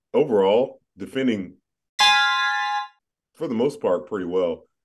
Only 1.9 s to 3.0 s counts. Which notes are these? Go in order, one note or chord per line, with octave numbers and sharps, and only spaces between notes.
G#5 C6 F6 A6 B6